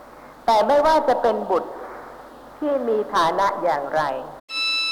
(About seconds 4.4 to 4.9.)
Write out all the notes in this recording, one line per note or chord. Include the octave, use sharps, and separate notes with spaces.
E6